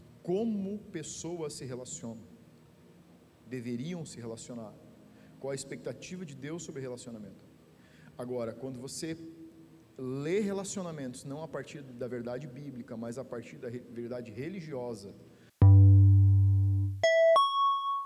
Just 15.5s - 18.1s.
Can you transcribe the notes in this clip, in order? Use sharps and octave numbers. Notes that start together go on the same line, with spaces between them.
G2
E5
C#6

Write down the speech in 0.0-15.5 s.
Como pessoas se relacionam? Deveriam se relacionar. Qual a expectativa de Deus sobre relacionamento? Agora, quando você lê relacionamentos não a partir da verdade bíblica, mas a partir da verdade religiosa,